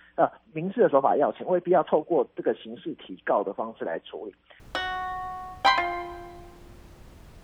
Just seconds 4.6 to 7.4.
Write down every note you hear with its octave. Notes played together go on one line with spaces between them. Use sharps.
F#4
G5 B5 C6
F4